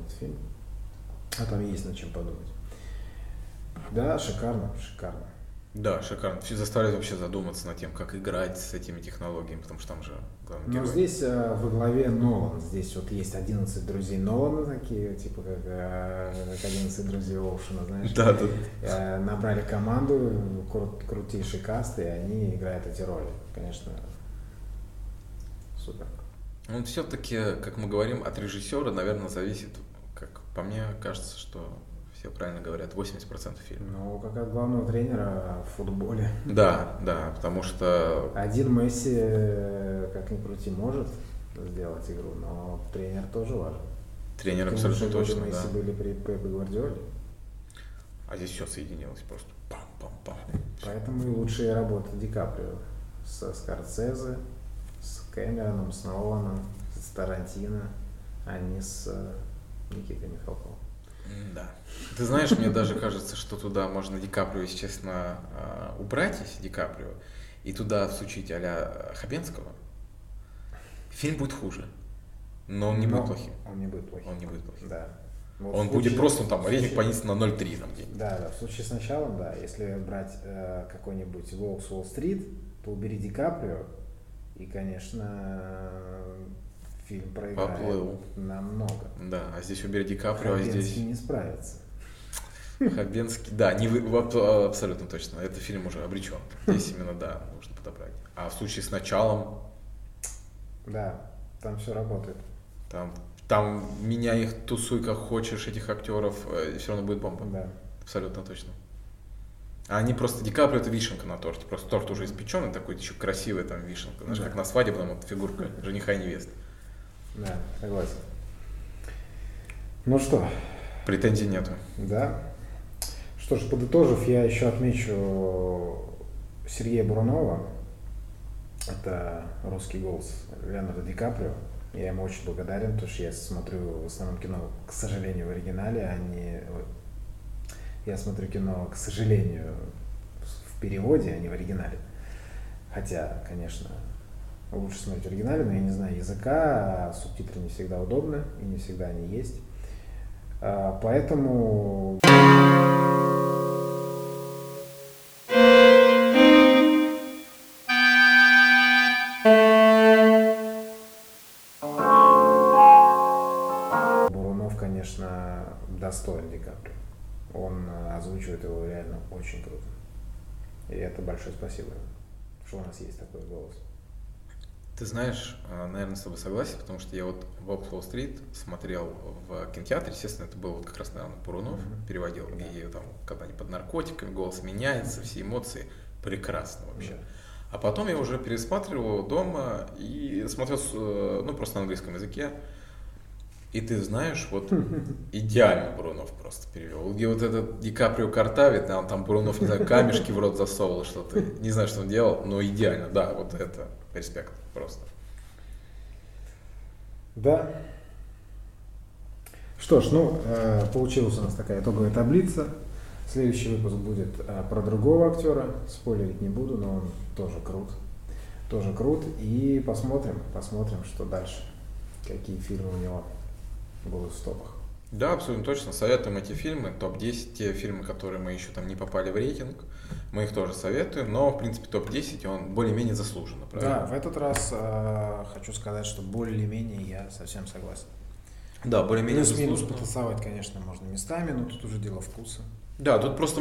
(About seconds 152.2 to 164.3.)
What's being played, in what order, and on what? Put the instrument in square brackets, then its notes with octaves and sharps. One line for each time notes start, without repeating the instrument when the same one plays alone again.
[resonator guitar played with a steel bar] C#3 F3
[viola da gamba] A#3 B4 C5
C4 D#4
[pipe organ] B3 G5 G6
[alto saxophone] A3
[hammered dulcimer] D3
F#2 A3 F#4 C5
C5 D#5 G#5
A4
D#3 F3 A#3